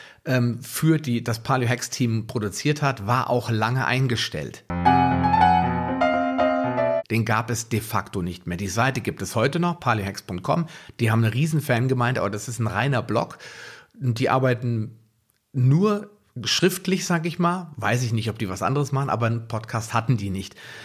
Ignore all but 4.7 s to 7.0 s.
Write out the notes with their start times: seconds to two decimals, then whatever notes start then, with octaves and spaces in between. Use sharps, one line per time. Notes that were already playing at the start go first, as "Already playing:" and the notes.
Already playing: F2
4.85 C3 F#5 G#5
5.11 F2
5.24 G#5
5.33 A5
5.37 F2 F#5 G#5
5.62 B2
5.88 C4
6.01 D#5 F5
6.13 C4
6.38 C4 D#5 F5
6.64 B2
6.77 D5 E5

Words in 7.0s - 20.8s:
Den gab es de facto nicht mehr. Die Seite gibt es heute noch, paleohacks.com. Die haben eine riesen Fangemeinde, aber das ist ein reiner Blog. Die arbeiten nur schriftlich, sag ich mal. Weiß ich nicht, ob die was anderes machen, aber einen Podcast hatten die nicht.